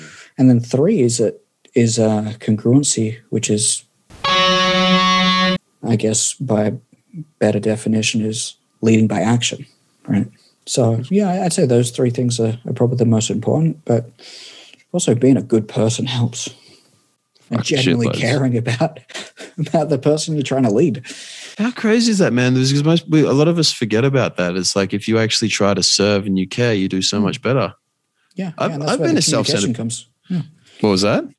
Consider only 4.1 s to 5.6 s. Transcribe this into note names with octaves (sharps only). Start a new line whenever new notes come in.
F#3 C#5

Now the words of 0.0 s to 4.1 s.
And then three is a, is a congruency, which is,